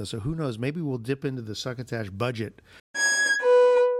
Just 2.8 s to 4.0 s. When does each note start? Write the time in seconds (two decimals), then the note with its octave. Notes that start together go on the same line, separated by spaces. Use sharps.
2.96 G#6
3.42 B4